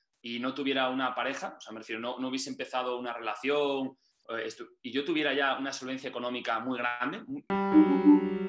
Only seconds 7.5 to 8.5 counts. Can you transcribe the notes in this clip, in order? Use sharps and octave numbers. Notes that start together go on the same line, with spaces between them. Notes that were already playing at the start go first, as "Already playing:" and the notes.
Already playing: G3
F#3 D#4
C#4
D4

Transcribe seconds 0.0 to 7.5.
y no tuviera una pareja, o sea, me refiero, no, no hubiese empezado una relación eh, y yo tuviera ya una solvencia económica muy grande,